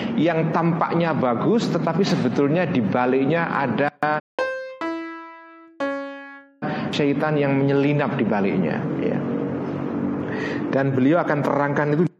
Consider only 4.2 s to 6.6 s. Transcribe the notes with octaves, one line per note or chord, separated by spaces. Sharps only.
C5
E4
C#4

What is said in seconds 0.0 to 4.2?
yang tampaknya bagus tetapi sebetulnya di baliknya ada